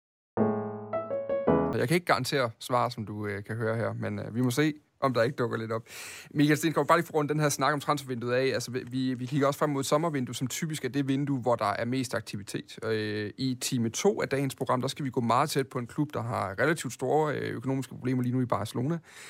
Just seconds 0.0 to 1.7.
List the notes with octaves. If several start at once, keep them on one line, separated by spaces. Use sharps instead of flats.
A2 G#3
E5
C#5
C#5
E2 C#3 G#3 B4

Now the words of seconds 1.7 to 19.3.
Jeg kan ikke garantere svar, som du øh, kan høre her, men øh, vi må se, om der ikke dukker lidt op. Michael Stengaard, bare lige for rundt den her snak om transfervinduet af. Altså, vi, vi kigger også frem mod sommervinduet, som typisk er det vindue, hvor der er mest aktivitet. Øh, I time 2 af dagens program, der skal vi gå meget tæt på en klub, der har relativt store øh, økonomiske problemer lige nu i Barcelona,